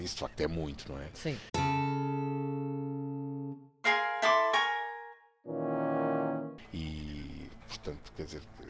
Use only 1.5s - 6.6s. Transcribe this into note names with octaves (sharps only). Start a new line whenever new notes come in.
C#3 A4
G#4 A#4 F5 C6
E4 A4 C6 D6
A#4 G#5 C#6
A#2 D#3 E3 A#3 C#4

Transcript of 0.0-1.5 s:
Isso de facto é muito, não é? Sim.